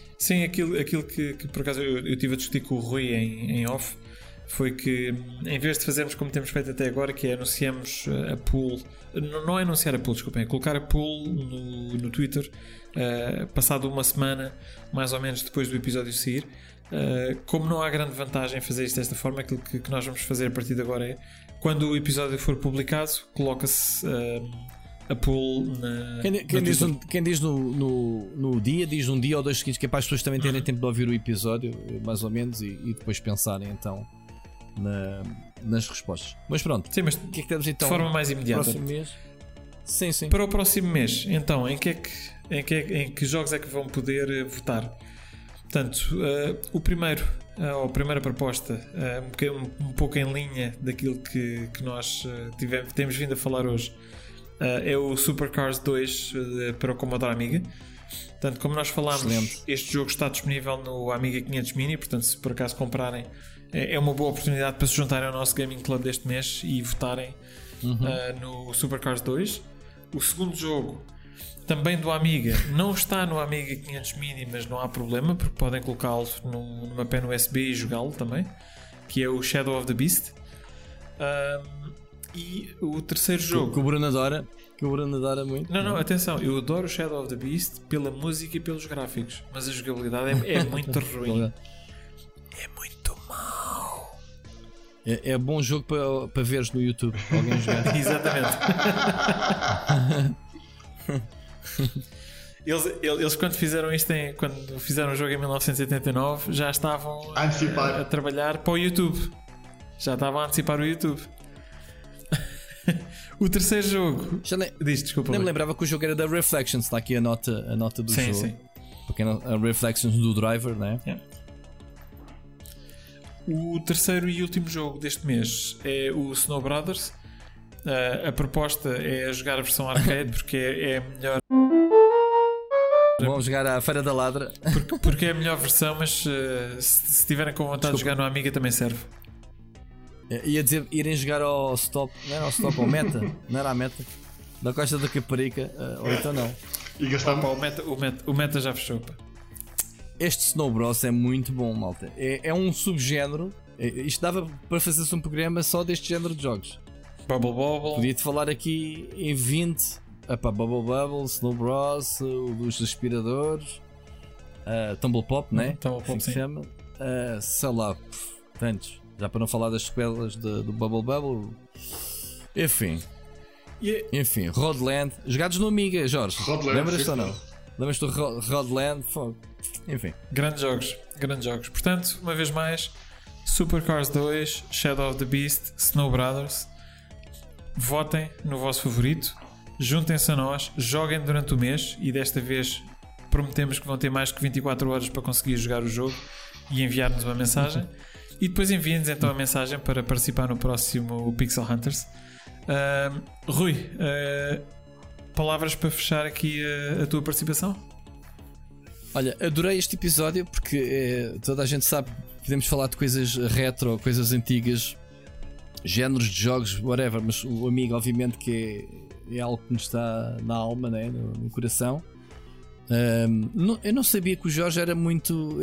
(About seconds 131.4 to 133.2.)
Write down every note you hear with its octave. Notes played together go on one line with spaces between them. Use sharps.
C4
E4
A4
A#4
A#4
C#5
D5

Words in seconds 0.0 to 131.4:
Sim, aquilo, aquilo que, que por acaso eu, eu tive a discutir com o Rui em, em off foi que em vez de fazermos como temos feito até agora, que é anunciamos a pool, não é anunciar a pool, desculpem, é colocar a pool no, no Twitter, uh, passado uma semana, mais ou menos depois do episódio sair. Uh, como não há grande vantagem em fazer isto desta forma, aquilo que, que, nós vamos fazer a partir de agora é quando o episódio for publicado, coloca-se uh, a pool na. Quem, quem, diz, um, quem diz no, no, no, dia, diz um dia ou dois seguintes, que é para as pessoas também terem uhum. tempo de ouvir o episódio, mais ou menos, e, e depois pensarem então na, nas respostas. Mas pronto, sim, mas que é que temos então? De forma mais imediata. Próximo mês? Sim, sim. Para o próximo mês, então, em que, é que, em que, é, em que jogos é que vão poder uh, votar? Portanto, uh, o primeiro, uh, ou a primeira proposta, uh, um, um, pouco em linha daquilo que, que nós tivemos, temos vindo a falar hoje, é o Supercars 2 para o Commodore Amiga. Portanto, como nós falámos, Excelente. este jogo está disponível no Amiga 500 Mini, portanto, se por acaso comprarem é, é uma boa oportunidade para se juntarem ao nosso Gaming Club deste mês e votarem uhum. uh, no Supercars 2. O segundo jogo, também do Amiga, não está no Amiga 500 Mini, mas não há problema, porque podem colocá-lo numa pen USB e jogá-lo também, que é o Shadow of the Beast. Uh, e o terceiro jogo. Que o Bruno adora. Que o Bruno adora muito. Não, não, atenção, eu adoro o Shadow of the Beast pela música e pelos gráficos, mas a jogabilidade é, é muito ruim. É muito mau. É, é bom jogo para, para veres no YouTube. Alguém jogar. Exatamente. Eles, eles, quando fizeram isto, em, quando fizeram o jogo em 1989, já estavam a, a, a, trabalhar para o YouTube. Já estavam a antecipar o YouTube. O terceiro jogo. Já nem, Diz, desculpa. Nem me lembrava que o jogo era da Reflections. Está aqui a nota, a nota do sim, jogo. Sim, Porque a Reflections do Driver, né? Yeah. O terceiro e último jogo deste mês é o Snow Brothers. Uh, a proposta é jogar a versão arcade porque é, é melhor.